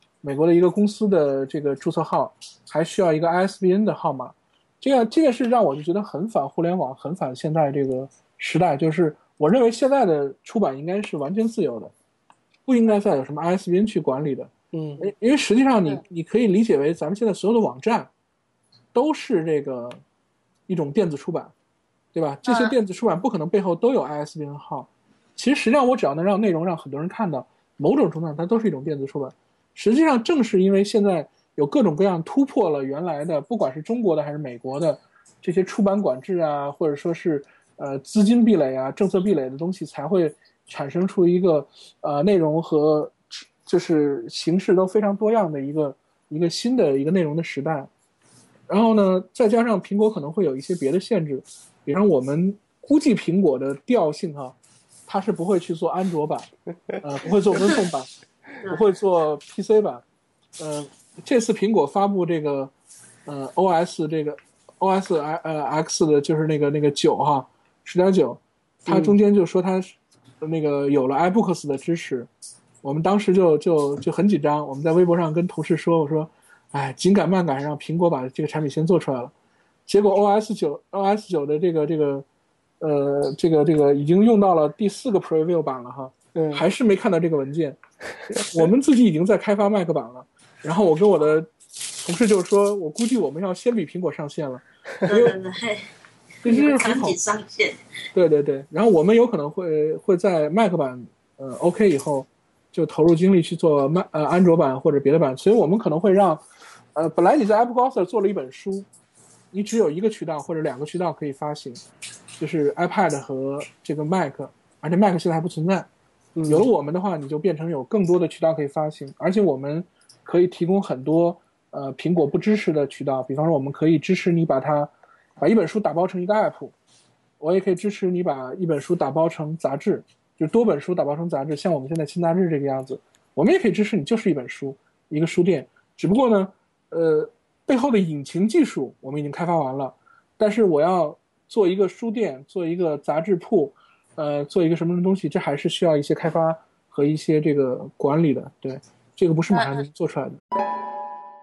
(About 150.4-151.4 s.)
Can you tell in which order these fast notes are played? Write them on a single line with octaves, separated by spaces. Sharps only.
B5 D5 G#5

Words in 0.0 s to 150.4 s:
美国的一个公司的这个注册号，还需要一个 ISBN 的号码。这个这件事让我就觉得很反互联网，很反现在这个时代。就是我认为现在的出版应该是完全自由的，不应该再有什么 ISBN 去管理的。嗯因因为实际上你你可以理解为咱们现在所有的网站都是这个一种电子出版，对吧？这些啊电子出版不可能背后都有 ISBN 号。其实实际上我只要能让内容让很多人看到，某种程度上它都是一种电子出版。实际上正是因为现在有各种各样突破了原来的，不管是中国的还是美国的这些出版管制啊，或者说是呃资金壁垒啊、政策壁垒的东西，才会产生出一个呃内容和就是形式都非常多样的一个一个新的一个内容的时代。然后呢，再加上苹果可能会有一些别的限制，比方我们估计苹果的调性哈、它是不会去做安卓版，呃，不会做 Win Phone 版，不会做 PC 版。呃，这次苹果发布这个 呃 OS 这个 OS 呃 X 的就是那个那个九哈 十点九，它中间就说它 那个有了 iBooks 的支持，我们当时就就就很紧张，我们在微博上跟同事说，我说，哎，紧赶慢赶让苹果把这个产品先做出来了，结果 OS 九 OS 九的这个这个 呃这个这个已经用到了第四个 Preview 版了哈，嗯，还是没看到这个文件。我们自己已经在开发 Mac 版了，然后我跟我的同事就说，我估计我们要先比苹果上线了，对对对，这是很好赶紧。上线。对对对，然后我们有可能会会在 Mac 版 呃 OK 以后，就投入精力去做 Mac 呃安卓版或者别的版，所以我们可能会让 呃本来你在 Apple Gosser 做了一本书，你只有一个渠道或者两个渠道可以发行，就是 iPad 和这个 Mac，而且 Mac 现在还不存在。嗯有了我们的话，你就变成有更多的渠道可以发行，而且我们可以提供很多呃苹果不支持的渠道，比方说我们可以支持你把它 把一本书打包成一个 app，我也可以支持你把一本书打包成杂志，就多本书打包成杂志，像我们现在新杂志这个样子，我们也可以支持你就是一本书，一个书店，只不过呢，呃，背后的引擎技术我们已经开发完了，但是我要做一个书店，做一个杂志铺。呃，做一个什么什么东西，这还是需要一些开发和一些这个管理的。对，这个不是马上就能做出来的。